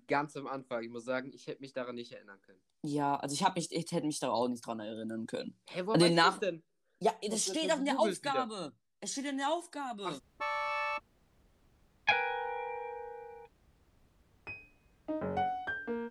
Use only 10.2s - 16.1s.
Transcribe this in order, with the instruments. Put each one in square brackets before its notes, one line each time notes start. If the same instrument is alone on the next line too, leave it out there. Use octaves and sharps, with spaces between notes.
[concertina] D5 A5 C#6 E6
[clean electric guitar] A#4 B4 F5 G5 G#5
[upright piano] D#7
D#4
F#1
F#5
G6
A#3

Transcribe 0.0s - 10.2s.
ganz am Anfang. Ich muss sagen, ich hätte mich daran nicht erinnern können. Ja, also ich habe mich, ich hätte mich da auch nicht dran erinnern können. Hä, wo du Nach- denn? Ja, Was das ist steht auch in der Googles wieder? Es steht in der Aufgabe. Ach